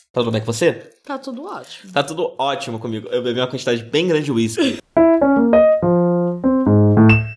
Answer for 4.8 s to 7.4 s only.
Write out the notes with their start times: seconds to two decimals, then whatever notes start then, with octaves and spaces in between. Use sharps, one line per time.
4.97 E4
5.21 C#4
5.36 A#3
5.53 D#5
5.82 F3
6.44 C4
6.66 G#2
6.97 A2
7.09 E7